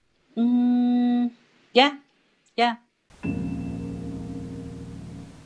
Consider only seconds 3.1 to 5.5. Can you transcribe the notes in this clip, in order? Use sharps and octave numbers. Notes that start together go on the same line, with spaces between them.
D#1 G#1 C#2 F3 A#3 E7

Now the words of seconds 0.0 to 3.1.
Mm, yeah, yeah.